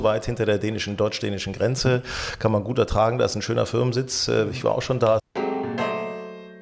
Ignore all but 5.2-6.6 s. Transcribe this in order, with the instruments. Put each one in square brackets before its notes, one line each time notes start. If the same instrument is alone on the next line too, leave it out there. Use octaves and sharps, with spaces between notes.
[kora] G#2 F#3 [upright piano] A3 C4 G4
[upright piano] A#2
[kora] F#3 A3 D5 [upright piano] C5 D#5